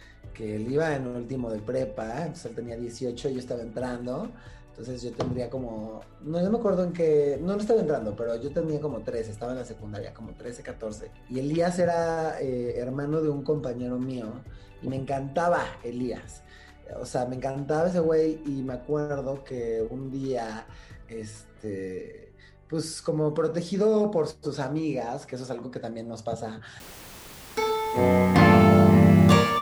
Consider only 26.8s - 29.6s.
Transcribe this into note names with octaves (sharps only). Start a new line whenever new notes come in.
A4
F#2 B2
E2 G2 A#2 A3 F4 A4 F5
E3 A#3
A#4 C#5 D5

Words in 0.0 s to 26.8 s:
que él iba en último de prepa, entonces él tenía 18 y yo estaba entrando. Entonces yo tendría como, no, no me acuerdo en qué, no, no estaba entrando, pero yo tenía como 13, estaba en la secundaria, como 13, 14. Y Elías era eh, hermano de un compañero mío y me encantaba Elías. O sea, me encantaba ese güey y me acuerdo que un día, este, pues como protegido por sus amigas, que eso es algo que también nos pasa